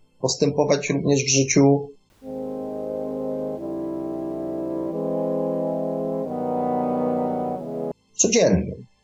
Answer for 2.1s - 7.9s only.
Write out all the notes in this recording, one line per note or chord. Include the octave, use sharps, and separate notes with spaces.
D#2 D#3 G#3 C4
F2 D3 G3 C4 E4
E3 G#3 C4
G2 D#3 F#3 B3
C#3 E3 G#3 B3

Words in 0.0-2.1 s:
postępować również w życiu